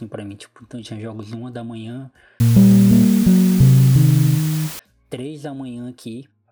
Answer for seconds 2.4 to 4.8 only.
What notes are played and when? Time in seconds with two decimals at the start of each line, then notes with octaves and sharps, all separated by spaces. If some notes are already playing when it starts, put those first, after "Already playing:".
Already playing: A#2 A#3
2.56 G3
2.91 A#3
3.26 F#3
3.60 C3
3.95 D#3